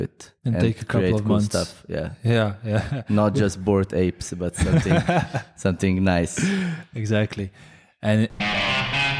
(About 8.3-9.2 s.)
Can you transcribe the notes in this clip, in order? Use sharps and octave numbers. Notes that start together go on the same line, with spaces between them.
G#2
G2
C3
C#3